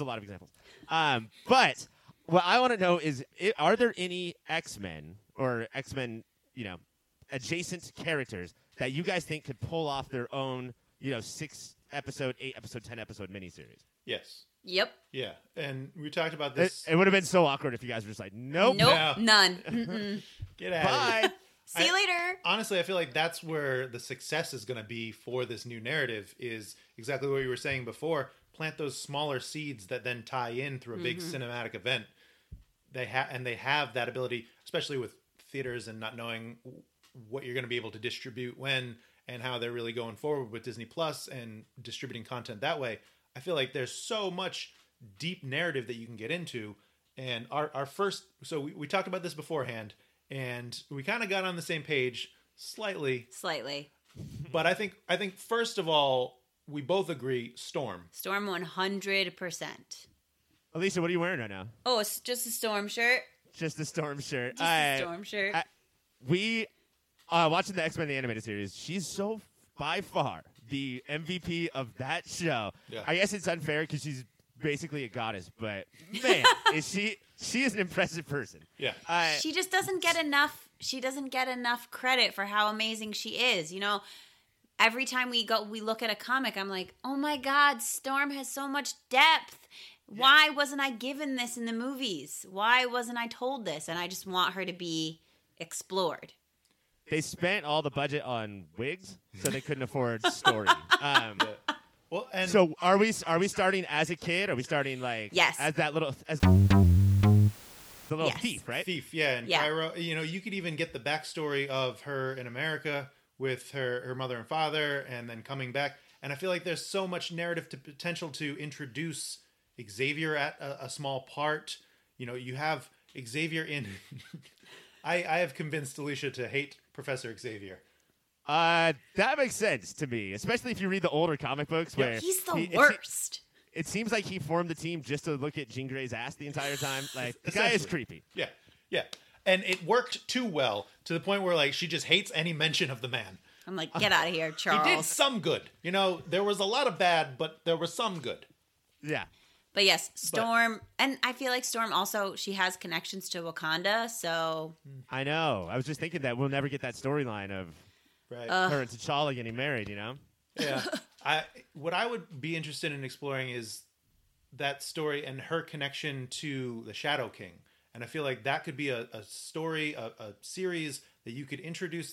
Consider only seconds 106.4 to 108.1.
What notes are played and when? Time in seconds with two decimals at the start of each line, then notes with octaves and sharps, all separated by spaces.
106.43 F#2
106.57 G2
106.70 G2
106.83 F2
106.97 G2
107.23 G#2